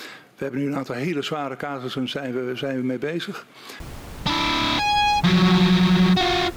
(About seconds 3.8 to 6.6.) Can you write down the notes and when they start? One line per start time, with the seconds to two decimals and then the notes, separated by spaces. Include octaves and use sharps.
4.27 D4 E4
4.79 G#5
5.24 F3 F#3
6.17 F4 F#4